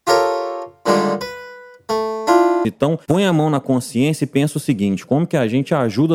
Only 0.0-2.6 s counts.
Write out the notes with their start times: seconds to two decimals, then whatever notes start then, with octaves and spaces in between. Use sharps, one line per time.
0.07 F4 G4 A4 A#4 C#5
0.86 A#2 D3 D#3 G3 G#3 G4
1.21 B4
1.89 A3
2.27 D4 E4 F4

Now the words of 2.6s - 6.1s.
Então, põe a mão na consciência e pensa o seguinte: como que a gente ajuda